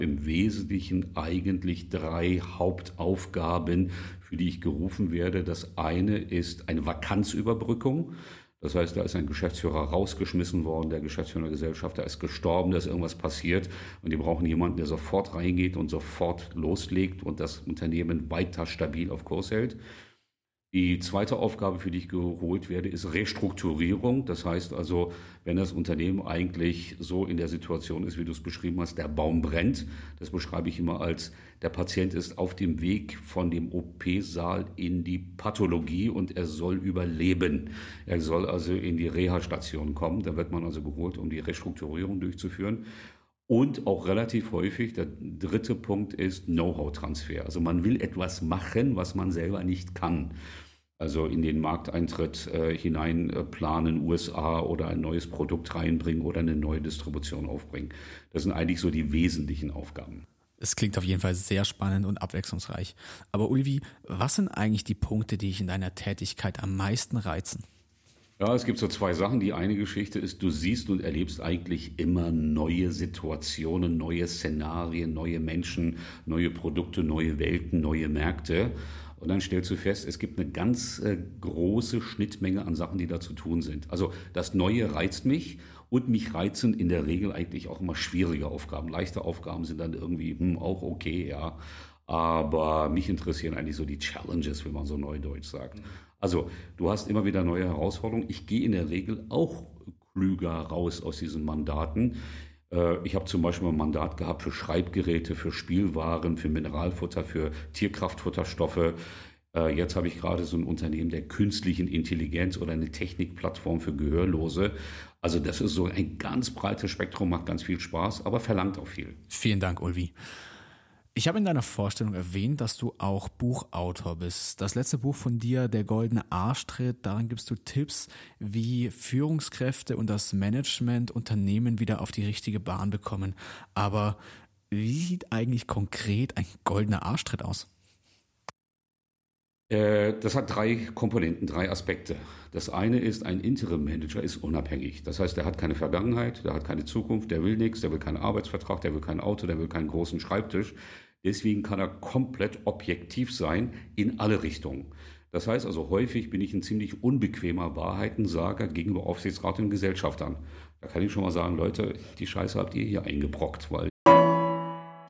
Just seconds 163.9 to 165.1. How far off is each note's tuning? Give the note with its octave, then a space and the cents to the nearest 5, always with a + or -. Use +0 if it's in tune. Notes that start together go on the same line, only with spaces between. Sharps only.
E3 +15 C#5 +30 B5 +0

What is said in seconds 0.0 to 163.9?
im Wesentlichen eigentlich drei Hauptaufgaben, für die ich gerufen werde. Das eine ist eine Vakanzüberbrückung. Das heißt, da ist ein Geschäftsführer rausgeschmissen worden, der Geschäftsführer der Gesellschaft, da ist gestorben, da ist irgendwas passiert und die brauchen jemanden, der sofort reingeht und sofort loslegt und das Unternehmen weiter stabil auf Kurs hält. Die zweite Aufgabe, für die ich geholt werde, ist Restrukturierung. Das heißt also, wenn das Unternehmen eigentlich so in der Situation ist, wie du es beschrieben hast, der Baum brennt, das beschreibe ich immer als, der Patient ist auf dem Weg von dem OP-Saal in die Pathologie und er soll überleben. Er soll also in die Reha-Station kommen. Da wird man also geholt, um die Restrukturierung durchzuführen. Und auch relativ häufig, der dritte Punkt ist Know-how-Transfer. Also man will etwas machen, was man selber nicht kann also in den Markteintritt äh, hinein äh, planen, USA oder ein neues Produkt reinbringen oder eine neue Distribution aufbringen. Das sind eigentlich so die wesentlichen Aufgaben. Es klingt auf jeden Fall sehr spannend und abwechslungsreich. Aber Ulvi, was sind eigentlich die Punkte, die dich in deiner Tätigkeit am meisten reizen? Ja, es gibt so zwei Sachen. Die eine Geschichte ist, du siehst und erlebst eigentlich immer neue Situationen, neue Szenarien, neue Menschen, neue Produkte, neue Welten, neue Märkte. Und dann stellst du fest, es gibt eine ganz äh, große Schnittmenge an Sachen, die da zu tun sind. Also das Neue reizt mich und mich reizen in der Regel eigentlich auch immer schwierige Aufgaben. Leichte Aufgaben sind dann irgendwie hm, auch okay, ja. Aber mich interessieren eigentlich so die Challenges, wenn man so neudeutsch sagt. Also du hast immer wieder neue Herausforderungen. Ich gehe in der Regel auch klüger raus aus diesen Mandaten. Äh, ich habe zum Beispiel ein Mandat gehabt für Schreibgeräte, für Spielwaren, für Mineralfutter, für Tierkraftfutterstoffe. Äh, jetzt habe ich gerade so ein Unternehmen der künstlichen Intelligenz oder eine Technikplattform für Gehörlose. Also das ist so ein ganz breites Spektrum, macht ganz viel Spaß, aber verlangt auch viel. Vielen Dank, Ulvi. Ich habe in deiner Vorstellung erwähnt, dass du auch Buchautor bist. Das letzte Buch von dir, Der goldene Arschtritt, darin gibst du Tipps, wie Führungskräfte und das Management Unternehmen wieder auf die richtige Bahn bekommen. Aber wie sieht eigentlich konkret ein goldener Arschtritt aus? Äh, das hat drei Komponenten, drei Aspekte. Das eine ist, ein Interim-Manager ist unabhängig. Das heißt, der hat keine Vergangenheit, der hat keine Zukunft, der will nichts, der will keinen Arbeitsvertrag, der will kein Auto, der will keinen großen Schreibtisch. Deswegen kann er komplett objektiv sein in alle Richtungen. Das heißt also, häufig bin ich ein ziemlich unbequemer Wahrheitensager gegenüber Aufsichtsrat und Gesellschaftern. Da kann ich schon mal sagen, Leute, die Scheiße habt ihr hier eingebrockt, weil